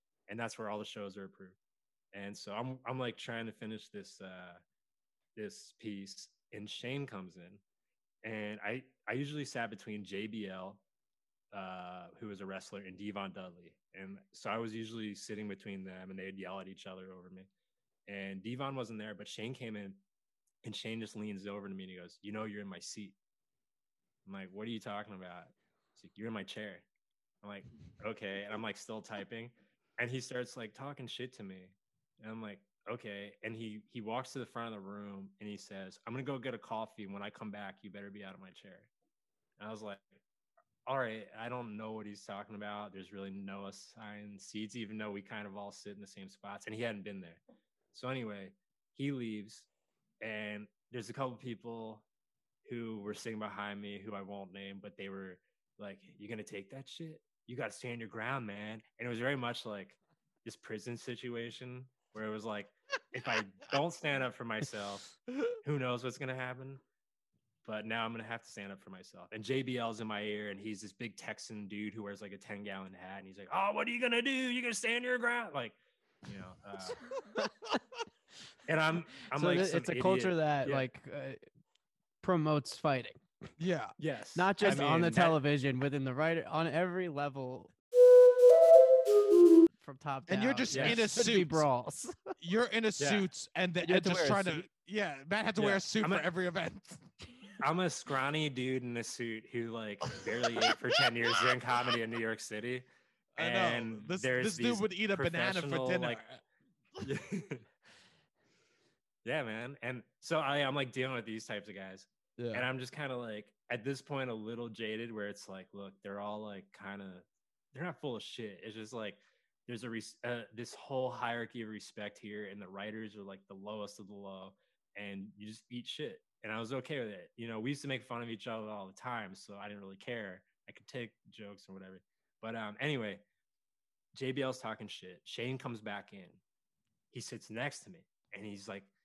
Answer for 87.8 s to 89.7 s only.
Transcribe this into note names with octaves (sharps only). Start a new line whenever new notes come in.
B4
B4
E5
E5
C5
G#4
F4
E4